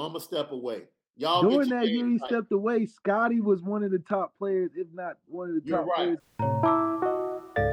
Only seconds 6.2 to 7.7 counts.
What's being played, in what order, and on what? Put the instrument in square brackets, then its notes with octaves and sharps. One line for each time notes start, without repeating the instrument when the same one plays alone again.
[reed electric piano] A2 C3 [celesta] C#5 A#5
[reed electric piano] E4 [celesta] A5 D6 E6
[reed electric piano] F#4 D#5
[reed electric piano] C#2 G#2 A6 [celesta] A4 D5 F5